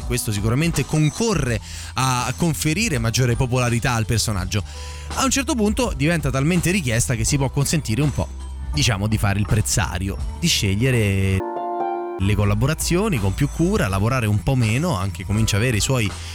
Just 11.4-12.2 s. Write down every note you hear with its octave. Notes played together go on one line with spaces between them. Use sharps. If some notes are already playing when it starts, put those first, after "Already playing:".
Already playing: A#3 D4 F4
F5
G5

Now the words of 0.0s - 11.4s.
questo sicuramente concorre a conferire maggiore popolarità al personaggio. A un certo punto diventa talmente richiesta che si può consentire un po' diciamo di fare il prezzario, di scegliere